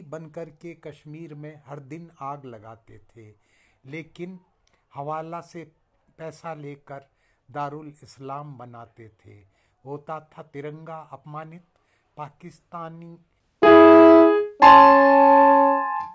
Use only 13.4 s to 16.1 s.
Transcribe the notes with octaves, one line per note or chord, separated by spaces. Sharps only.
E4 G#4
C#4 G#5 A5 C6